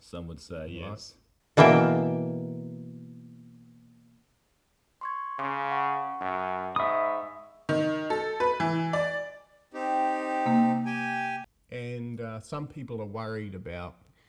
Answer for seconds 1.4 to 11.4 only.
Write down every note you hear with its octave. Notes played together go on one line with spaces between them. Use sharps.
B2 E3 A#3 E5 G5
C6 C#6 G#6
C#3 C6 D6
F#5 C#6
F#2
G#2 E5 B5 C#6 D#6
D#3
A4
B4
E3
D5
C4 D#4 G4
C3 A#3
G4 G5 G#5